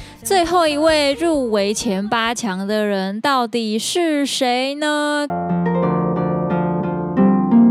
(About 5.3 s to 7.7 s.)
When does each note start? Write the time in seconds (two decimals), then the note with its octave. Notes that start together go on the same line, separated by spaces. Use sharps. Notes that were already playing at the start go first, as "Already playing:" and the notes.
Already playing: F2 D5 F5
5.49 F3
5.65 A#4
5.74 C5
5.82 D2 D5
6.16 D2 D5
6.50 F3 F4
6.83 F3 F4
7.17 G3 C4
7.51 A#3